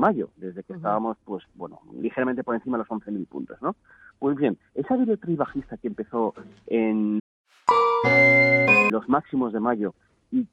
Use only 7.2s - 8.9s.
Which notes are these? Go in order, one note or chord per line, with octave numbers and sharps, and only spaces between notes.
A#4 B5 D6
B2 B3 C#4 C7
G#3 B3 C5 D#7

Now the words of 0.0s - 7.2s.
mayo, desde que estábamos, pues, bueno, ligeramente por encima de los 11.000 puntos, ¿no? Pues bien, esa directriz bajista que empezó en